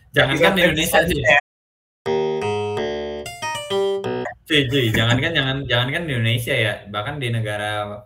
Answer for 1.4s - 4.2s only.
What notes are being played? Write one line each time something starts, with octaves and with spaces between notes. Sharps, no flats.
D#2
G#2
D2
F5
D#4
D5
G3
B1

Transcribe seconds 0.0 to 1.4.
jangan kan di Indonesia sih.